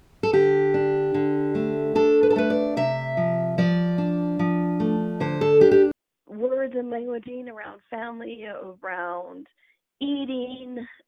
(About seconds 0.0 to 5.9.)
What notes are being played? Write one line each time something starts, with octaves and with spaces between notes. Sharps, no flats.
A4
D3 G4
D4
D3
A3
D4 A4
B4
A4
A3 B4
D5
C3 E5
F3
F3 D5
D4
F3
A3
D3 C5
A4
D4 G4
G4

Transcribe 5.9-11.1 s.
words and languaging, around family, around eating,